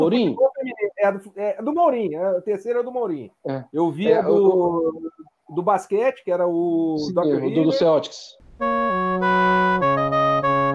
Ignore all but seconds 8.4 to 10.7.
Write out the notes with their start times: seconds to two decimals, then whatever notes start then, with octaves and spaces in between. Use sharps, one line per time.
8.61 A#3 C#5
8.90 F#3
9.21 B4
9.81 C#3 C#5
9.97 D#5
10.12 D#5
10.43 C#3 C#5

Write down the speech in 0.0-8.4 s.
Mourinho? É do, é do Mourinho, é, o terceiro é do Mourinho. É. Eu vi é, do, do basquete, que era o Sim, do, do Celtics.